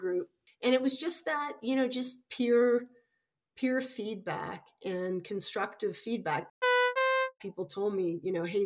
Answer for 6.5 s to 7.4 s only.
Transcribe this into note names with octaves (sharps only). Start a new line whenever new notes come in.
B4
C5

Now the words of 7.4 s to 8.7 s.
People told me you know hey